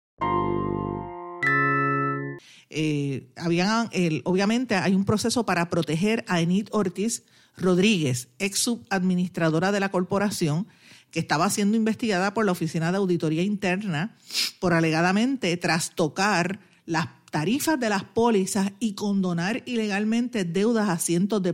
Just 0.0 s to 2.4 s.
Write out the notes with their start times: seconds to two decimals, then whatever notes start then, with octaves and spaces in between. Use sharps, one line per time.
0.21 G1 F3 A#5 C6
1.43 C#3 E6 A6 B6